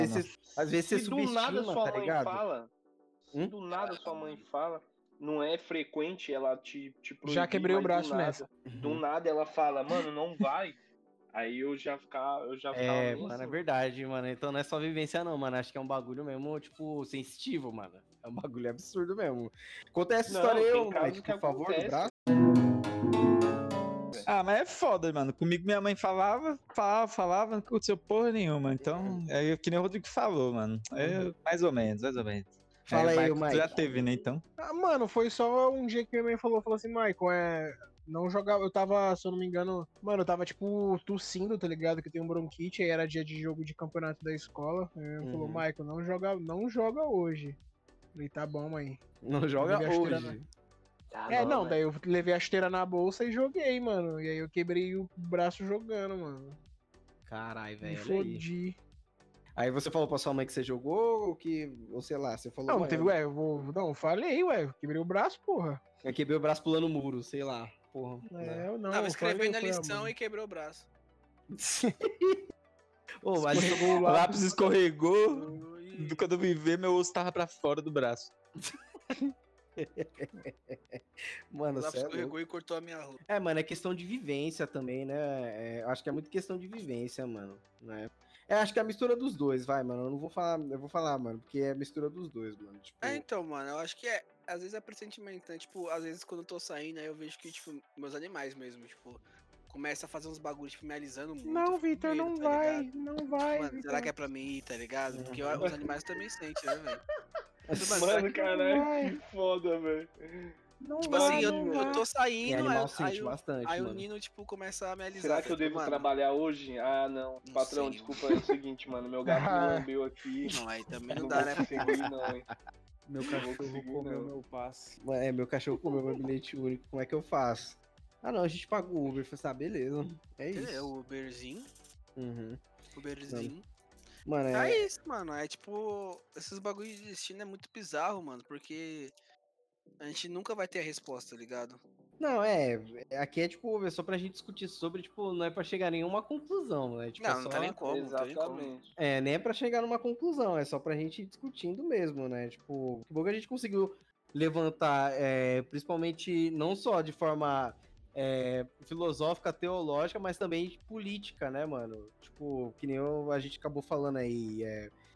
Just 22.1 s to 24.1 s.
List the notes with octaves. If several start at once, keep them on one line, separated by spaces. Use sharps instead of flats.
B2 E3
A#2
B2
G#2
G#2
A#2
A3
A#2
C#3
G3